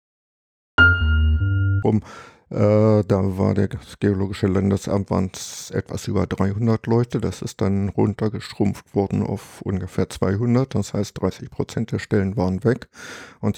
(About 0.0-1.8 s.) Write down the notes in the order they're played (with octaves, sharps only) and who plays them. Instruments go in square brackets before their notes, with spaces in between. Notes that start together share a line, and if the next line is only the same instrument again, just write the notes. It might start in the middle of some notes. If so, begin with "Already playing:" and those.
[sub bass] F2 [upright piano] F6
[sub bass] D#2
G2